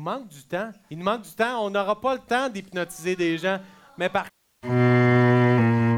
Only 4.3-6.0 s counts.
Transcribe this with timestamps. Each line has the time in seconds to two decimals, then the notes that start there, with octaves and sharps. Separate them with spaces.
4.68 B2
5.58 A#2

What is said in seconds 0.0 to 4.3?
manque du temps. Il nous manque du temps. On n'aura pas le temps d'hypnotiser des gens. Mais par